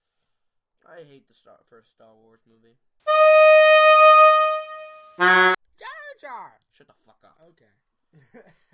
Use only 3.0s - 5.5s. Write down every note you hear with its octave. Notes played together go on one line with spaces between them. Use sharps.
D#5
F#3